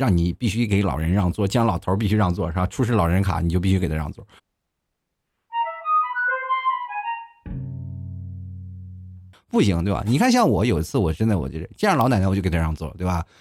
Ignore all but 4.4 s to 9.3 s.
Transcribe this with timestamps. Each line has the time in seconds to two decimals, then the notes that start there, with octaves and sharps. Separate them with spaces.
5.50 A#5
5.64 E5
5.82 D#6
6.00 B5
6.12 F#6
6.27 C5
6.46 C6
6.67 B5
6.87 G#5
7.02 A#5
7.46 F#2 C3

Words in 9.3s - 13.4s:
不行，对吧？你看，像我有一次，我真的我就见着老奶奶我就给他让座，对吧？